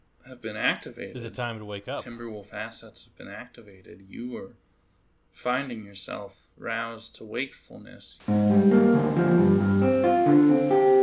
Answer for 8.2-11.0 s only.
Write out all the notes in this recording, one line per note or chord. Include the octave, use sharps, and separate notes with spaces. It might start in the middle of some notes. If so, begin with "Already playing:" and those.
G#2
G3
A#3
D2
F3
G2
G2
C4
F4
D3
C4
G4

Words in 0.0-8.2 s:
have been activated. Uh, is it time to wake up? Timberwolf assets have been activated. You are finding yourself roused to wakefulness.